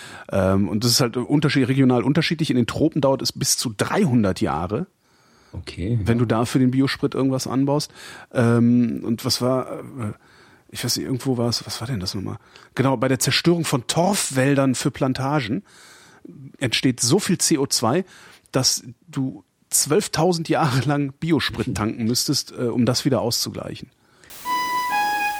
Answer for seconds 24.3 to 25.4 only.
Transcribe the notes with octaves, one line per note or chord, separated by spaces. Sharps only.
B5
G#5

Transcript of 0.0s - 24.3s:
Ähm, und das ist halt unterschied, regional unterschiedlich. In den Tropen dauert es bis zu 300 Jahre. Okay. Wenn du da für den Biosprit irgendwas anbaust. Ähm, und was war, äh, ich weiß nicht, irgendwo war es, was war denn das nochmal? Genau, bei der Zerstörung von Torfwäldern für Plantagen entsteht so viel CO2, dass du 12.000 Jahre lang Biosprit tanken müsstest, äh, um das wieder auszugleichen.